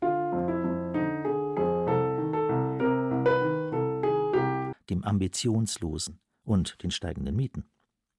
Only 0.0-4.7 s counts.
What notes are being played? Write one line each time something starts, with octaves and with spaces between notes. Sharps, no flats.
D3 F4
F2
E4
F2
D3 D#4
D3 G#4
F2 G#4
C2 A4
D#3
A4
C2
C3 A#4
C2
B4
D#3
C2 A4
D#3 G#4
C2 G4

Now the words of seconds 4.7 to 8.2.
dem Ambitionslosen, und den steigenden Mieten.